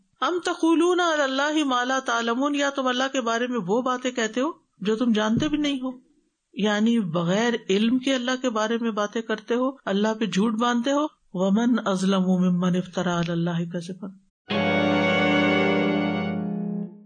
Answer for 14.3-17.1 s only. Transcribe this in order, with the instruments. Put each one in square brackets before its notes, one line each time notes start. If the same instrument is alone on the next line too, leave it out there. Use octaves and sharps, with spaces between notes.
[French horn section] G2 [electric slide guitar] F3 G#3 [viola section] D4 A#4 F#5 [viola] C#5